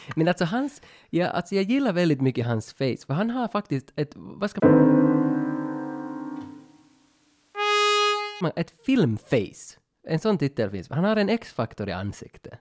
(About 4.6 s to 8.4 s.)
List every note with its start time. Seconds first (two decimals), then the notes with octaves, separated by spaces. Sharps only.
4.62 D3 D#3 C4 B4
7.57 G#4